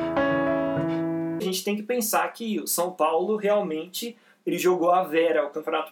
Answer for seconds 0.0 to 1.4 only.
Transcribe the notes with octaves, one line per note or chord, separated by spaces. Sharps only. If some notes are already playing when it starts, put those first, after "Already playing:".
Already playing: E2 C#3 E3 E4
C#4
E3
E4
E3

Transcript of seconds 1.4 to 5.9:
gente tem que pensar que o São Paulo realmente ele jogou a Vera, o Campeonato